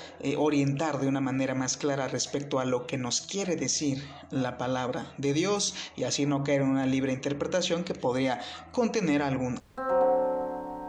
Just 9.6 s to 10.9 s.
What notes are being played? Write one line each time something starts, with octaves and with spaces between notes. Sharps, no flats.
C4
F#3
D3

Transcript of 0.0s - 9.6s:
eh, orientar de una manera más clara respecto a lo que nos quiere decir la palabra de Dios y así no caer en una libre interpretación que podría contener algún,